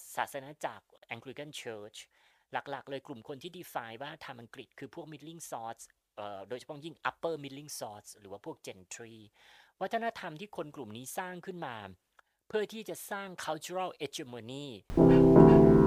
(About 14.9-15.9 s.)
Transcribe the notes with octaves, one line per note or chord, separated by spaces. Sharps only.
C2 C3 E3
D2 C3 E3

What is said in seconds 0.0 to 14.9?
ศาสนาจักร Anglican Church หลักๆ เลยกลุ่มคนที่ define ว่าทำอังกฤษคือพวก middling sorts โดยเฉพาะยิ่ง upper middling sorts หรือว่าพวก gentry วัฒนธรรมที่คนกลุ่มนี้สร้างขึ้นมา เพื่อที่จะสร้าง cultural hegemony